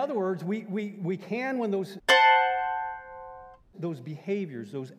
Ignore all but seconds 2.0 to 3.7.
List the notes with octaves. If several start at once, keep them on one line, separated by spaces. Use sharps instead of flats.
C5 F#5 A5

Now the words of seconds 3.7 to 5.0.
those behaviors, those